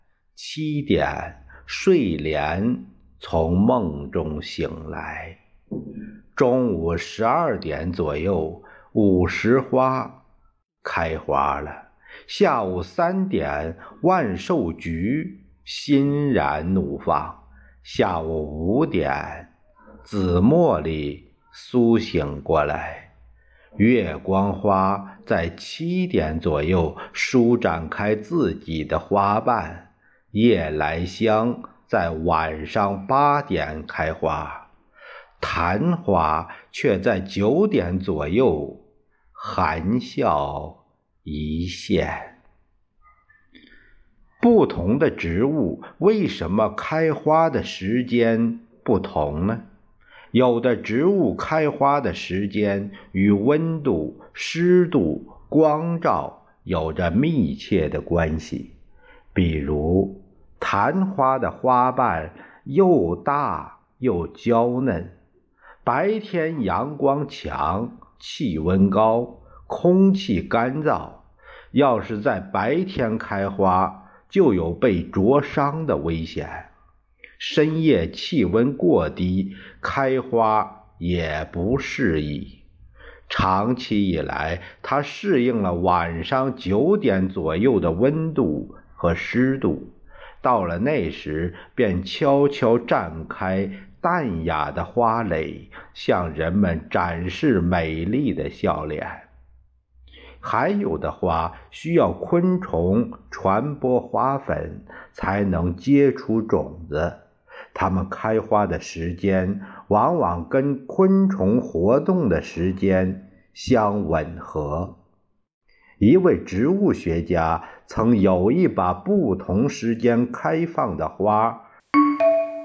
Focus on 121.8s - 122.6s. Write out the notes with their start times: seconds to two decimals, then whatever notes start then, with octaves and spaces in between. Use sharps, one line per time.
121.94 D4
122.20 E5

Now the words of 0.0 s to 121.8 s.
七点，睡莲从梦中醒来。中午十二点左右，午时花开花了。下午三点，万寿菊欣然怒放。下午五点，紫茉莉苏醒过来。月光花在七点左右舒展开自己的花瓣，夜来香在晚上八点开花，昙花却在九点左右含笑一现。不同的植物为什么开花的时间不同呢？有的植物开花的时间与温度、湿度、光照有着密切的关系。比如，昙花的花瓣又大又娇嫩，白天阳光强，气温高，空气干燥，要是在白天开花，就有被灼伤的危险。深夜气温过低，开花也不适宜。长期以来，它适应了晚上九点左右的温度和湿度，到了那时便悄悄绽开淡雅的花蕾，向人们展示美丽的笑脸。还有的花需要昆虫传播花粉，才能结出种子。它们开花的时间往往跟昆虫活动的时间相吻合。一位植物学家曾有意把不同时间开放的花